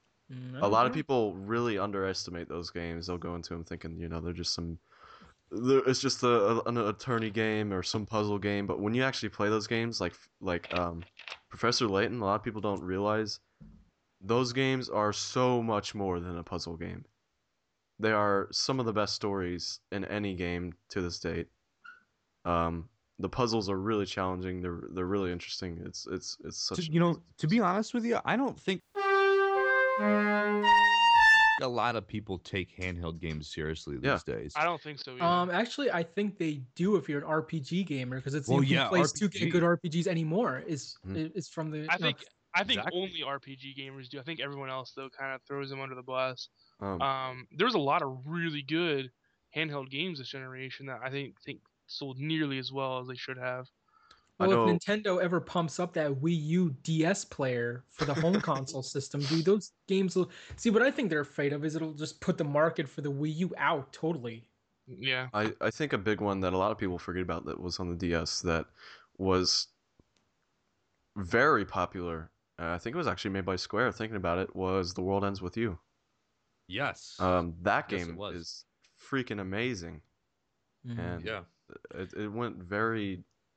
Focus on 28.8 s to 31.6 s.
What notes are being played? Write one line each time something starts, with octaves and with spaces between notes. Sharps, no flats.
G4
C5
G#3
A#5
A5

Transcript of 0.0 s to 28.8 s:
Mm, a lot of people really underestimate those games. They'll go into them thinking, you know, they're just some. they're- It's just a, an attorney game or some puzzle game, but when you actually play those games, like like um, Professor Layton, a lot of people don't realize those games are so much more than a puzzle game. They are some of the best stories in any game to this date. Um, the puzzles are really challenging. They're they're really interesting. It's it's it's such to, you know, to be honest with you, I don't think